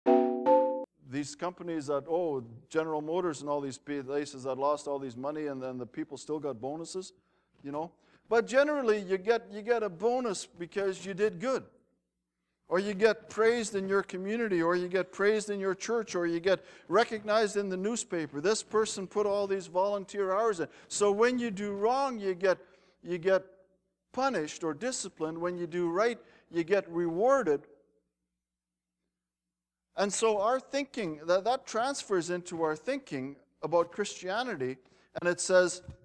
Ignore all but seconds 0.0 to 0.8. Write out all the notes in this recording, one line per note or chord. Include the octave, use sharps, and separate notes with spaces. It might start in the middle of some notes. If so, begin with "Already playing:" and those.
B3 C#4 F#4 B4 E5 G5
D4 C5 A5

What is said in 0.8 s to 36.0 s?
these companies that, oh, General Motors and all these places that lost all these money and then the people still got bonuses, you know? But generally, you get, you get a bonus because you did good or you get praised in your community, or you get praised in your church, or you get recognized in the newspaper. This person put all these volunteer hours in. So when you do wrong, you get, you get punished or disciplined. When you do right, you get rewarded. And so our thinking, that, that transfers into our thinking about Christianity, and it says,